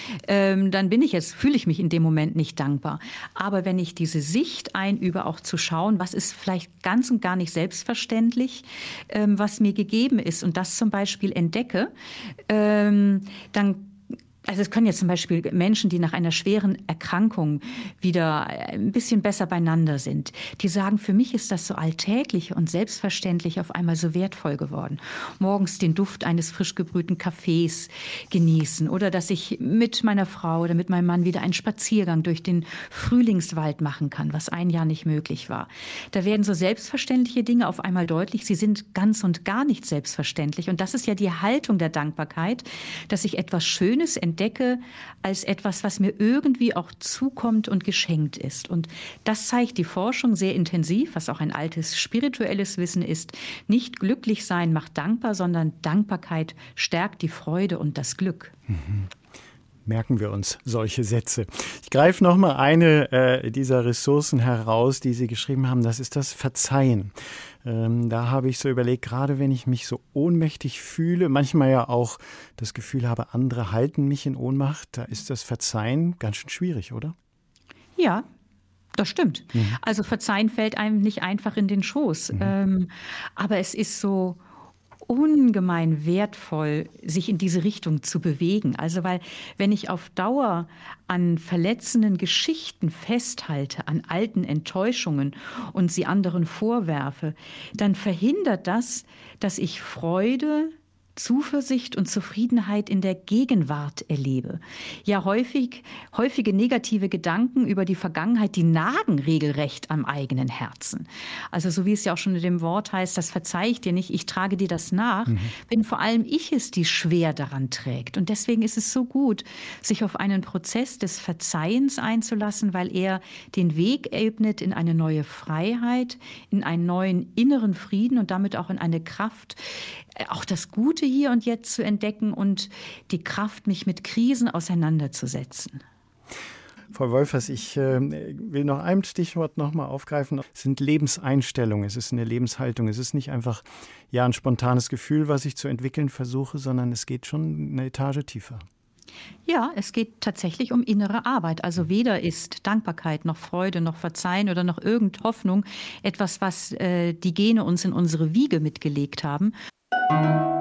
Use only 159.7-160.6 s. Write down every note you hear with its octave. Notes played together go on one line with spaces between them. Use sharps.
F#5
D#3
E4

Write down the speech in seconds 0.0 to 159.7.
ähm, dann bin ich jetzt, fühle ich mich in dem Moment nicht dankbar. Aber wenn ich diese Sicht einübe, auch zu schauen, was ist vielleicht ganz und gar nicht selbstverständlich, ähm, was mir gegeben ist und das zum Beispiel entdecke, ähm, dann also es können jetzt zum Beispiel Menschen, die nach einer schweren Erkrankung wieder ein bisschen besser beieinander sind, die sagen, für mich ist das so alltäglich und selbstverständlich auf einmal so wertvoll geworden. Morgens den Duft eines frisch gebrühten Kaffees genießen oder dass ich mit meiner Frau oder mit meinem Mann wieder einen Spaziergang durch den Frühlingswald machen kann, was ein Jahr nicht möglich war. Da werden so selbstverständliche Dinge auf einmal deutlich. Sie sind ganz und gar nicht selbstverständlich. Und das ist ja die Haltung der Dankbarkeit, dass ich etwas Schönes entdecke als etwas, was mir irgendwie auch zukommt und geschenkt ist. Und das zeigt die Forschung sehr intensiv, was auch ein altes spirituelles Wissen ist. Nicht glücklich sein macht dankbar, sondern Dankbarkeit stärkt die Freude und das Glück. Mhm merken wir uns solche Sätze. Ich greife noch mal eine äh, dieser Ressourcen heraus, die Sie geschrieben haben. Das ist das Verzeihen. Ähm, da habe ich so überlegt, gerade wenn ich mich so ohnmächtig fühle, manchmal ja auch das Gefühl habe, andere halten mich in Ohnmacht, da ist das Verzeihen ganz schön schwierig, oder? Ja, das stimmt. Mhm. Also Verzeihen fällt einem nicht einfach in den Schoß. Mhm. Ähm, aber es ist so, ungemein wertvoll, sich in diese Richtung zu bewegen. Also weil wenn ich auf Dauer an verletzenden Geschichten festhalte, an alten Enttäuschungen und sie anderen vorwerfe, dann verhindert das, dass ich Freude, Zuversicht und Zufriedenheit in der Gegenwart erlebe. Ja, häufig, häufige negative Gedanken über die Vergangenheit, die nagen regelrecht am eigenen Herzen. Also so wie es ja auch schon in dem Wort heißt, das verzeih ich dir nicht, ich trage dir das nach, mhm. bin vor allem ich es, die schwer daran trägt. Und deswegen ist es so gut, sich auf einen Prozess des Verzeihens einzulassen, weil er den Weg ebnet in eine neue Freiheit, in einen neuen inneren Frieden und damit auch in eine Kraft, auch das Gute hier und jetzt zu entdecken und die Kraft, mich mit Krisen auseinanderzusetzen. Frau Wolfers, ich äh, will noch ein Stichwort nochmal aufgreifen. Es sind Lebenseinstellungen, es ist eine Lebenshaltung. Es ist nicht einfach ja ein spontanes Gefühl, was ich zu entwickeln versuche, sondern es geht schon eine Etage tiefer. Ja, es geht tatsächlich um innere Arbeit. Also weder ist Dankbarkeit noch Freude noch Verzeihen oder noch irgend Hoffnung etwas, was äh, die Gene uns in unsere Wiege mitgelegt haben,